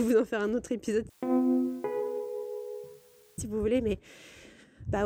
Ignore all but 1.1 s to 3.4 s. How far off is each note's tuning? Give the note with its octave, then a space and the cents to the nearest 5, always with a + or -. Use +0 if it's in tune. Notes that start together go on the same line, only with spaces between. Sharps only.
C4 -45 F4 -10
G#4 +20 B4 -10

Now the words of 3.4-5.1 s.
si vous voulez, mais bah